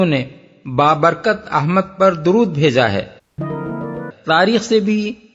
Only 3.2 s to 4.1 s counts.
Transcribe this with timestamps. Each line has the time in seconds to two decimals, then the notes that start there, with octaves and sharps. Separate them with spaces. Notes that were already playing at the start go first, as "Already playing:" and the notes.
3.38 D3 F3 F#3 E4 D#5
3.50 C4 A#4
3.66 A#3 E4
3.81 A#4 D5
3.94 B4 D5